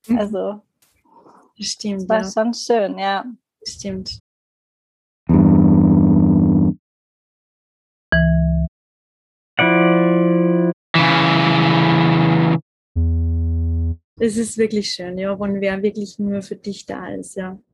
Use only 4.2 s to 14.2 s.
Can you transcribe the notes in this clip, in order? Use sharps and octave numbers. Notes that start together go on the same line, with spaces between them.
E2 G2
C#2 E3
F3 E4 D5 F#5
C#3 E3
E2